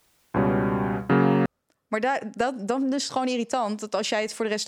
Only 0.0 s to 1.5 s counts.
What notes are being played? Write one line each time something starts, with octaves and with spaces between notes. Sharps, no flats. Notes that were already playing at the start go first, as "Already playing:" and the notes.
C#2 B2 G3 C#4
C#3 F#3 A#3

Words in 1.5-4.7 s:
Maar daar, dat, dan is het gewoon irritant dat als jij het voor de rest